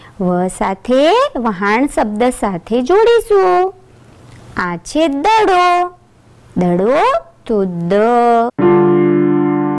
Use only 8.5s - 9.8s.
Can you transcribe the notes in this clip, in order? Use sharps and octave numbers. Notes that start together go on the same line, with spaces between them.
D3 G3 D4 F4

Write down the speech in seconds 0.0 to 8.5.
વ સાથે, વહાણ શબ્દ સાથે જોડીશું. આ છે દડો. દડો તો દ